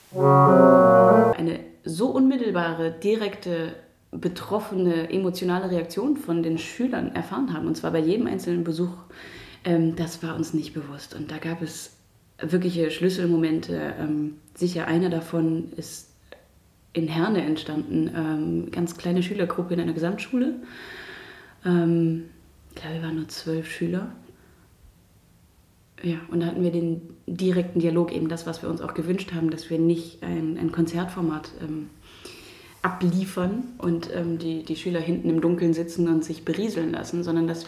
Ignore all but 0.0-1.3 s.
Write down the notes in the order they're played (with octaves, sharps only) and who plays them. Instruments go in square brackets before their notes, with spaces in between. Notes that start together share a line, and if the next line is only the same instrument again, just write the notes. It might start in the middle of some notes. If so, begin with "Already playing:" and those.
[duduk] C#3 [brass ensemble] F#3
[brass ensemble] C3 [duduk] F#3
[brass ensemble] A#2
[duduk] A3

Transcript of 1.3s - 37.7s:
eine so unmittelbare, direkte, betroffene, emotionale Reaktion von den Schülern erfahren haben, und zwar bei jedem einzelnen Besuch, ähm, das war uns nicht bewusst. Und da gab es wirkliche Schlüsselmomente. Ähm, sicher einer davon ist in Herne entstanden. Ähm, ganz kleine Schülergruppe in einer Gesamtschule. Ähm, ich glaube, wir waren nur zwölf Schüler. Ja, und da hatten wir den direkten Dialog, eben das, was wir uns auch gewünscht haben, dass wir nicht ein, ein Konzertformat ähm, abliefern und ähm, die, die Schüler hinten im Dunkeln sitzen und sich berieseln lassen, sondern dass